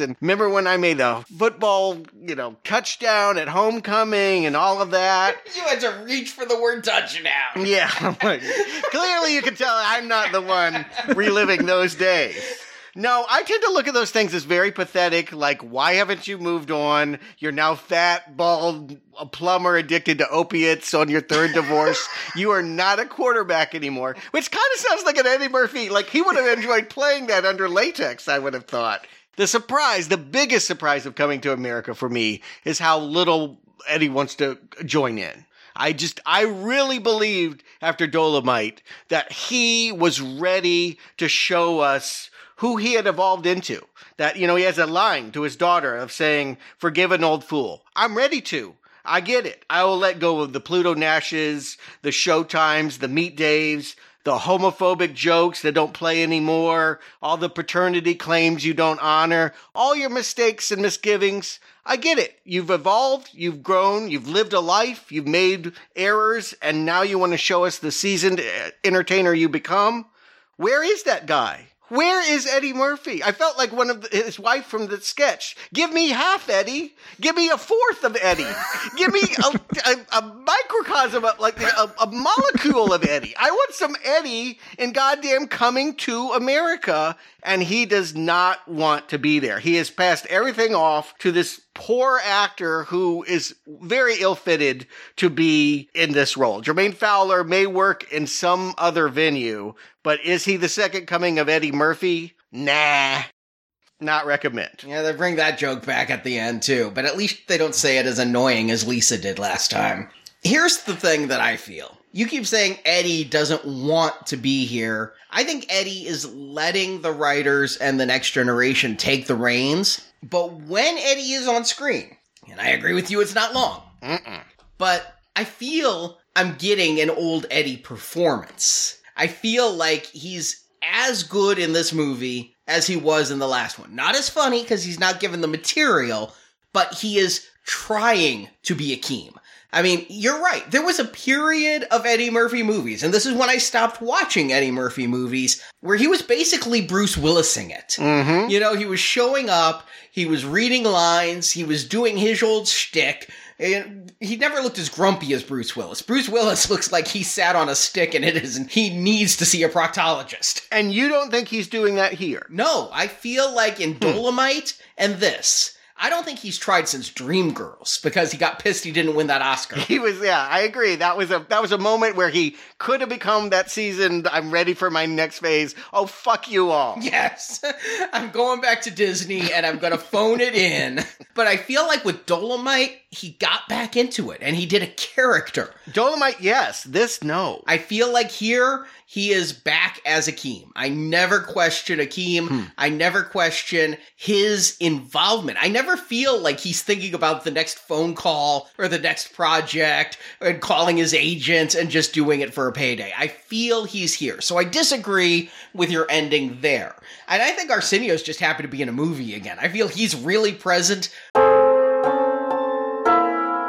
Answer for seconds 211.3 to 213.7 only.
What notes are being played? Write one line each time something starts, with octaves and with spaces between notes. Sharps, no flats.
A3 C4 G#4
C4 C#4 A5
A5
A#3 E4 A#4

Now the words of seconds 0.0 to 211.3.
And remember when I made a football, you know, touchdown at homecoming and all of that? you had to reach for the word touchdown. Yeah. Clearly you can tell I'm not the one reliving those days. No, I tend to look at those things as very pathetic. Like, why haven't you moved on? You're now fat, bald, a plumber addicted to opiates on your third divorce. you are not a quarterback anymore, which kind of sounds like an Eddie Murphy. Like, he would have enjoyed playing that under latex, I would have thought. The surprise, the biggest surprise of coming to America for me is how little Eddie wants to join in. I just, I really believed after Dolomite that he was ready to show us who he had evolved into. That, you know, he has a line to his daughter of saying, forgive an old fool. I'm ready to. I get it. I will let go of the Pluto Nashes, the Showtimes, the Meet Daves, the homophobic jokes that don't play anymore, all the paternity claims you don't honor, all your mistakes and misgivings. I get it. You've evolved, you've grown, you've lived a life, you've made errors, and now you want to show us the seasoned uh, entertainer you become. Where is that guy? Where is Eddie Murphy? I felt like one of the, his wife from the sketch. Give me half Eddie. Give me a fourth of Eddie. Give me a, a, a microcosm, of, like a, a, molecule of Eddie. I want some Eddie in goddamn coming to America, and he does not want to be there. He has passed everything off to this poor actor who is very ill fitted to be in this role. Jermaine Fowler may work in some other venue, but is he the second coming of Eddie Murphy? Nah. Not recommend. Yeah, they bring that joke back at the end too, but at least they don't say it as annoying as Lisa did last time. Here's the thing that I feel. You keep saying Eddie doesn't want to be here. I think Eddie is letting the writers and the next generation take the reins. But when Eddie is on screen, and I agree with you, it's not long. Mm-mm. But I feel I'm getting an old Eddie performance. I feel like he's as good in this movie as he was in the last one. Not as funny because he's not given the material, but he is trying to be Akeem. I mean, you're right. There was a period of Eddie Murphy movies, and this is when I stopped watching Eddie Murphy movies, where he was basically Bruce Willising it. Mm-hmm. You know, he was showing up, he was reading lines, he was doing his old shtick, And he never looked as grumpy as Bruce Willis. Bruce Willis looks like he sat on a stick and it is he needs to see a proctologist. And you don't think he's doing that here? No, I feel like Hmm. in Dolomite and this, I don't think he's tried since Dreamgirls because he got pissed he didn't win that Oscar. He was, yeah, I agree. That was a that was a moment where he could have become that seasoned. I'm ready for my next phase. Oh fuck you all. Yes, I'm going back to Disney and I'm to phone it in. But I feel like with Dolomite, he got back into it and he did a character. Dolomite, yes. This, no. I feel like here he is back as Akeem. I never question Akeem. Hmm. I never question his involvement. I never feel like he's thinking about the next phone call or the next project and calling his agents and just doing it for a payday. I feel he's here. So I disagree with your ending there. And I think Arsenio's just happy to be in a movie again. I feel he's really present